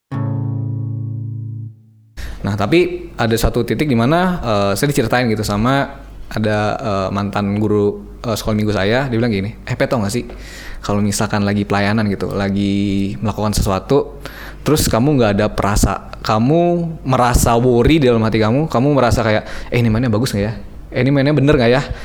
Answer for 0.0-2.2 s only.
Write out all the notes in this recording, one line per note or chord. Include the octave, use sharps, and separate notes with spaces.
A2 C#3